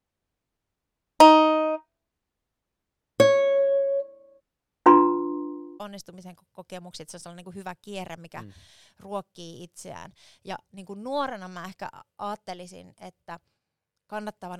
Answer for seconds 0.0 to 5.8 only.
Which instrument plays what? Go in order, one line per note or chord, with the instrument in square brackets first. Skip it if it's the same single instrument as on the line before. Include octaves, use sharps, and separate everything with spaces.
[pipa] D#4
[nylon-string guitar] C#5
[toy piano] D4 F4 B4 G5 A#5 C6